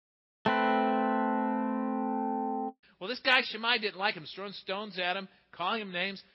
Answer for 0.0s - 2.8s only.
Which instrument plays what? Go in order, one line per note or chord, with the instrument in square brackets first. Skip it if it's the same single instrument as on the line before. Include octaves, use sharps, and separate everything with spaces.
[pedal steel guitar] A3 C4 B4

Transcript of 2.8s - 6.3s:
Well, this guy Shimei didn't like him, throwing stones at him, calling him names.